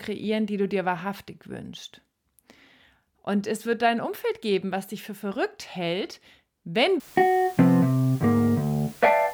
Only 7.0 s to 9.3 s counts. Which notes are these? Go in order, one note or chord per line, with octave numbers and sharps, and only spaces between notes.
F#4
C3 F3 B3 C4
C3
D2 G#2 A#3
D2
B4 D5 E5 F5 G5 A5